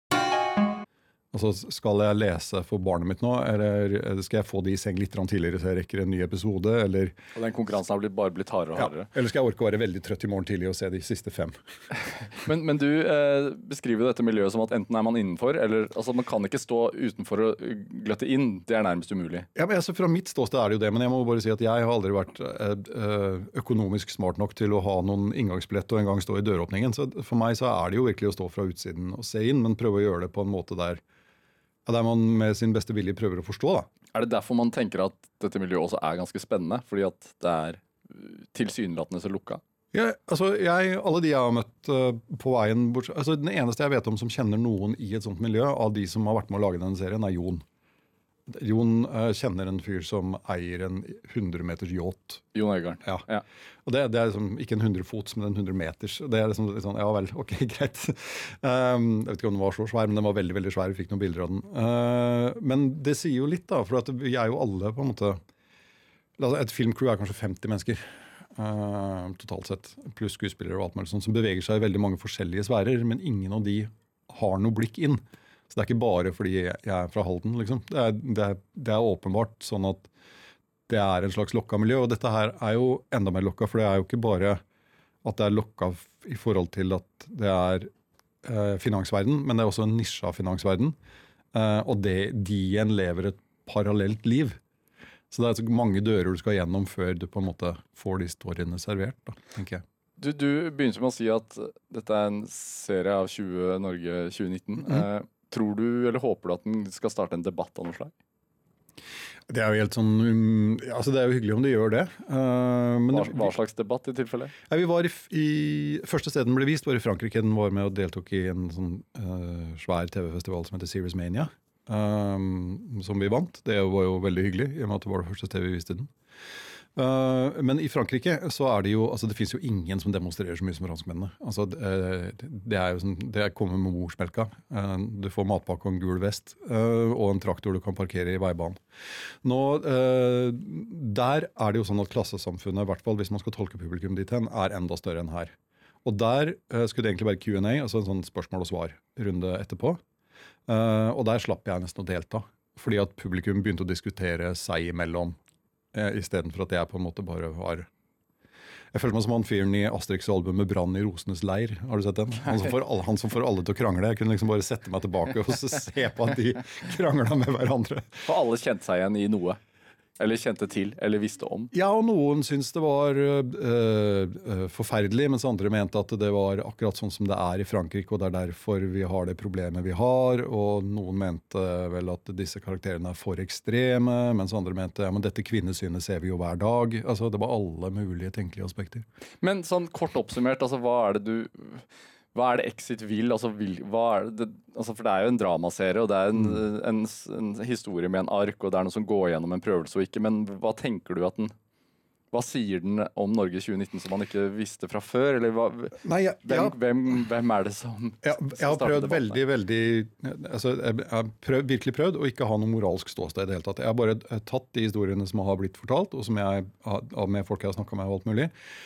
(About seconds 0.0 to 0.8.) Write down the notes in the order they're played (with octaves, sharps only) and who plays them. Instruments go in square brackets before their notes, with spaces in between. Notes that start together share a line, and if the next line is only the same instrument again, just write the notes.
[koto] F4 G5 [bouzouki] F#4
[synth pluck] D#5 G#5
G#3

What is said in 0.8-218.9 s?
Altså, Skal jeg lese for barnet mitt nå, eller skal jeg få de i seng litt tidligere så jeg rekker en ny episode? Eller, Og den konkurransen har bare blitt hardere og hardere. ja, eller skal jeg orke å være veldig trøtt i morgen tidlig og se de siste fem? Men, men du eh, beskriver jo dette miljøet som at enten er man innenfor, eller altså man kan ikke stå utenfor og gløtte inn. Det er nærmest umulig. Ja, men altså Fra mitt ståsted er det jo det, men jeg må bare si at jeg har aldri vært eh, økonomisk smart nok til å ha noen inngangsbillett og en gang stå i døråpningen. Så for meg så er det jo virkelig å stå fra utsiden og se inn, men prøve å gjøre det på en måte der, ja, der man med sin beste vilje prøver å forstå. da. Er det derfor man tenker at dette miljøet også er ganske spennende? Fordi at det er uh, tilsynelatende så lukka? Ja, altså, jeg, alle de jeg har møtt eh, på veien bort, altså Den eneste jeg vet om som kjenner noen i et sånt miljø, av de som har vært med å lage denne serien, er Jon. Jon eh, kjenner en fyr som eier en 100 meters yacht. Jon Øigarden. Ja. Ja. Og det, det er liksom ikke en 100 fots, men en 100 meters. Det er liksom litt sånn, Ja vel, ok, greit. Um, jeg vet ikke om den var så svær, men den var veldig veldig svær. Vi fikk noen bilder av den. Uh, men det sier jo litt, da. For vi er jo alle på en måte Et filmcrew er kanskje 50 mennesker. uh, totalt sett, Pluss skuespillere og alt mulig sånt, som beveger seg i veldig mange forskjellige sfærer. Men ingen av de har noe blikk inn. Så det er ikke bare fordi jeg er fra Halden. liksom. Det er, det er, det er åpenbart sånn at det er en slags lokka miljø. Og dette her er jo enda mer lokka, for det er jo ikke bare at det er lokka i forhold til at det er eh, finansverden, men det er også en nisje av finansverden. Eh, og det, de igjen lever et parallelt liv. Så det er så mange dører du skal gjennom før du på en måte får de storyene servert. da, tenker jeg. Du, du begynte med å si at dette er en serie av 20 Norge 2019. eh, tror du, eller håper du at den skal starte en debatt av noe slag? Det er jo helt sånn, um, altså det er jo hyggelig om de gjør det. Uh, men Hva, hva slags debatt i tilfelle? Ja, vi var i, i Første stedet den ble vist, var i Frankrike. Den var med og deltok i en sånn uh, svær TV-festival som heter Serious Mania. Um, som vi vant. Det var jo veldig hyggelig, i og med at det var det første stedet vi viste den. Eh, men i Frankrike så er det jo altså det fins jo ingen som demonstrerer så mye som franskmennene. Altså, det, det er jo sånn, det kommer med morsmelka. Eh, du får matpakke og en gul vest, eh, og en traktor du kan parkere i veibanen. Nå, eh, Der er det jo sånn at klassesamfunnet, i hvert fall hvis man skal tolke publikum dit hen, er enda større enn her. Og der eh, skulle det egentlig være Q&A, altså en sånn spørsmål og svar-runde etterpå. Eh, og der slapp jeg nesten å delta, fordi at publikum begynte å diskutere seg imellom, uh, istedenfor at jeg på en måte bare var jeg føler meg som han fyren i Asterix-albumet 'Brann i rosenes leir'. Har du sett den? Han som, får alle, han som får alle til å krangle. Jeg kunne liksom bare sette meg tilbake og se på at de krangla med hverandre. For alle kjente seg igjen i noe. Eller kjente til, eller visste om. Ja, og noen syntes det var øh, forferdelig, mens andre mente at det var akkurat sånn som det er i Frankrike, og det er derfor vi har det problemet vi har. Og noen mente vel at disse karakterene er for ekstreme, mens andre mente ja, men dette kvinnesynet ser vi jo hver dag. Altså, Det var alle mulige tenkelige aspekter. Men sånn kort oppsummert, altså hva er det du hva er det Exit vil? Altså, vil er det, altså, for det er jo en dramaserie, og det er en, en, en, historie med en ark, og det er noe som går gjennom en prøvelse og ikke, men hva tenker du at den hva sier den om Norge 2019 som man ikke visste fra før? Eller hva, Nei, ja, hvem, ja. hvem, hvem, er det som ja, Jeg har prøvd veldig, veldig altså, Jeg har prøvd, virkelig prøvd å ikke ha noe moralsk ståsted i det hele tatt. Jeg har bare tatt de historiene som har blitt fortalt, og som jeg har med folk jeg har snakka med, og alt mulig,